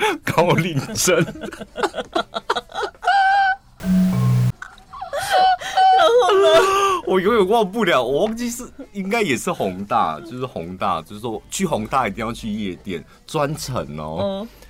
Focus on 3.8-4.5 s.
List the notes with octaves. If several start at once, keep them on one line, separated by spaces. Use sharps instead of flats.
F#3
B2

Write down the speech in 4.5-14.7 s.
我永远忘不了，我忘记是应该也是宏大，就是宏大，就是说去宏大一定要去夜店，专程哦，